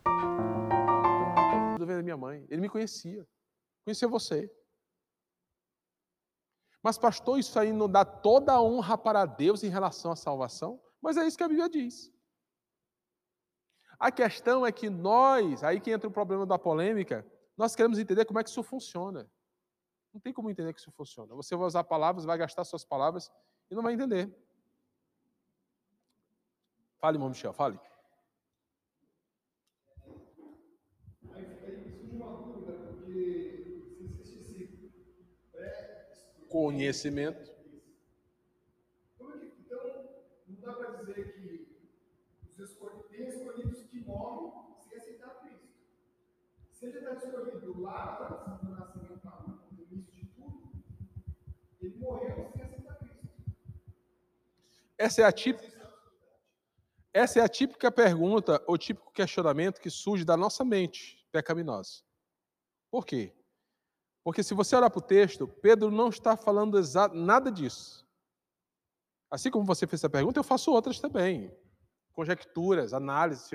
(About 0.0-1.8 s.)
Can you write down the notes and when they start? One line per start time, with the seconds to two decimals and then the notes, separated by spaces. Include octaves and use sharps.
0.06 F3 A#5 D6
0.22 F4
0.38 A2
0.55 A2
0.71 F4 G5 A#5
0.88 F4 A#5 D6
1.04 F4 A5 C6
1.20 F3
1.37 E4 A5 C6
1.53 A3